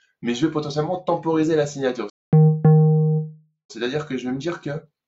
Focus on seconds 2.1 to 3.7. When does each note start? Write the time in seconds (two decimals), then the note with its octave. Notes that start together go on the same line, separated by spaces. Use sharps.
2.33 D#3
2.65 D#3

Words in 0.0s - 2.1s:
mais je vais potentiellement temporiser la signature.